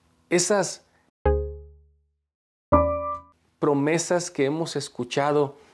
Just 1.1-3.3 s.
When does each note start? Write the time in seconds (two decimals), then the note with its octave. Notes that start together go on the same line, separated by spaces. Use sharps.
1.25 D2 G#4 C5
2.72 E2 C#4 D5 B5 D6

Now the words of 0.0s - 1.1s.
esas